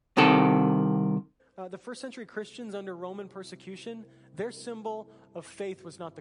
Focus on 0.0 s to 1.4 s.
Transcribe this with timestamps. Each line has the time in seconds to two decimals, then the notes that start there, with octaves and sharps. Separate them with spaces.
0.17 C2 C3 D#3 A4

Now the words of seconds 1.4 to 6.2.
uh, the first century Christians under Roman persecution, their symbol of faith was not the